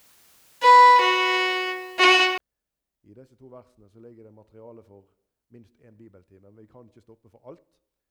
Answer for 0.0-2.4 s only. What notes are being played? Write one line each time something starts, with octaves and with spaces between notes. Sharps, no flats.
B4
F#4
F#4